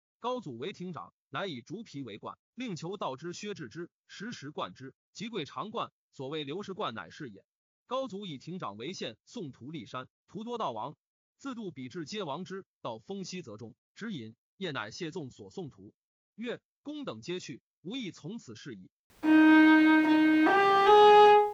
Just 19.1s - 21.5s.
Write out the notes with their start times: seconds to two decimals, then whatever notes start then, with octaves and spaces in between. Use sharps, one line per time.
19.26 D#4
20.07 D#4
20.46 G4
20.86 G#4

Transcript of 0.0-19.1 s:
高祖为亭长。乃以竹皮为冠，令求道之削制之，时时冠之。即贵长冠，所谓刘氏冠，乃是也。高祖以亭长为县，送徒立山，徒多道亡，自度比至皆亡之。到封西泽中，止饮，夜乃谢纵所送徒。曰：公等皆去，无亦从此事矣。